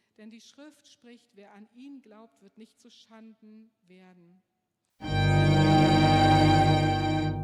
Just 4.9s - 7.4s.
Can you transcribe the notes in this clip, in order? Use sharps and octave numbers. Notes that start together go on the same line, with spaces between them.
G1 D#3 G5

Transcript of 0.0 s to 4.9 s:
Denn die Schrift spricht, wer an ihn glaubt, wird nicht zu Schanden werden.